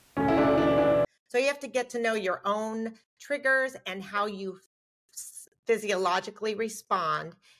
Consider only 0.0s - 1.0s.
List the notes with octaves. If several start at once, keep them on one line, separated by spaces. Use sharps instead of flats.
D2 C#4
E4
D2 D4
E3 D4
E3 D4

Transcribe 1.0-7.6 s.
So you have to get to know your own triggers and how you physiologically respond.